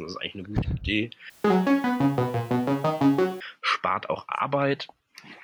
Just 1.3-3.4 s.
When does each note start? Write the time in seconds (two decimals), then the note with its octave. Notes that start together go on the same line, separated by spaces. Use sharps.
1.44 G#3
1.50 F#3
1.67 C#4
1.84 B3
2.00 C#3
2.18 B2
2.34 A#2
2.51 B2
2.67 C#3
2.84 D#3
3.01 C#3
3.18 F#3